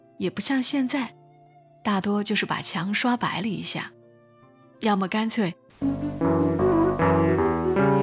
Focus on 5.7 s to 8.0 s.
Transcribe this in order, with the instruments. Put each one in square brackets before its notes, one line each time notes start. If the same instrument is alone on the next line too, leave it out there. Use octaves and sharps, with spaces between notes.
[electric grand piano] G1 [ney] C#4
[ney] D4
[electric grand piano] F#2 E3 [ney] C#4
[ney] D4
[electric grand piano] G1 [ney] F#4
[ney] E4
F#4
[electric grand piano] F#2 E3 [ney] E4
[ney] F#4
[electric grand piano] E2 [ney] G4
[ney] F#4
[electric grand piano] C#3 G3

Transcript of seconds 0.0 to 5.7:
也不像现在，大多就是把墙刷白了一下，要么干脆